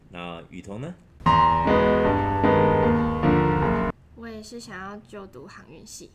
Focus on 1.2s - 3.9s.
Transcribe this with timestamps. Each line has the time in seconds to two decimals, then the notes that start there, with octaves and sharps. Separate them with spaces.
1.26 E2 A#5 C6
1.65 B2 G#3 B3
2.05 G2
2.44 D#3 G#3 B3
2.82 D#2
3.23 D3 F3 A#3
3.62 F#1